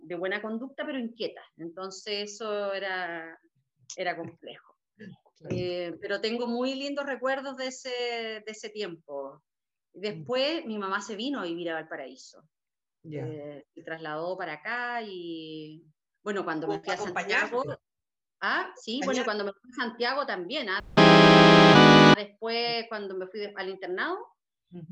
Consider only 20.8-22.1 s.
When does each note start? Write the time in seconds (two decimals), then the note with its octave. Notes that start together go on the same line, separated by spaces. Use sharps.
20.97 E3 G3 C4 D#4 G#4
21.74 D#3 G#3 B3 D4 F#4